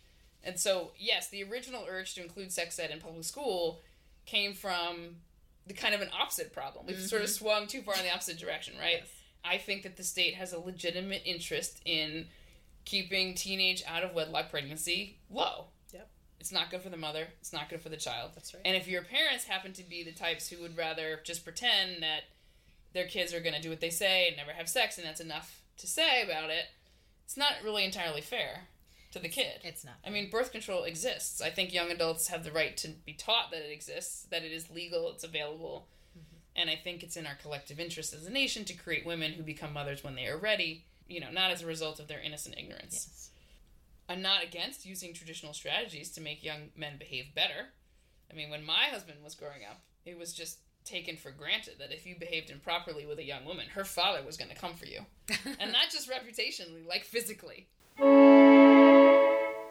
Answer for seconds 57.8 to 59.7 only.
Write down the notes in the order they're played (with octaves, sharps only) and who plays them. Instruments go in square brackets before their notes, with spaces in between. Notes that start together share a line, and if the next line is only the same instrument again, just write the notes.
[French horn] C#4 [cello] E4 A4 [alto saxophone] C#5